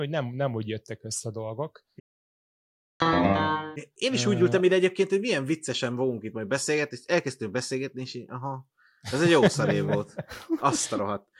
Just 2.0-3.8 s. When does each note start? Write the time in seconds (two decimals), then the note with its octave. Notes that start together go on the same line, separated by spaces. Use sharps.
3.02 E3
3.13 F2
3.24 G2
3.35 D#3